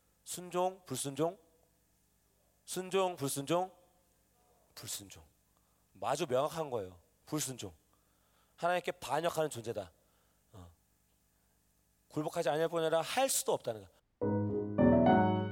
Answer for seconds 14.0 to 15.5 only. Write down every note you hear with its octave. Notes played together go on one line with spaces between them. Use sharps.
G#2 G#3 B4
G#2 G#3
E2 B2 F#3 D5
E5
G#2 F#3 F#5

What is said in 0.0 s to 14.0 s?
순종, 불순종, 순종, 불순종, 불순종. 아주 명확한 거예요. 불순종. 하나님께 반역하는 존재다. 어. 굴복하지 않을 뿐 아니라 할 수도 없다는 거.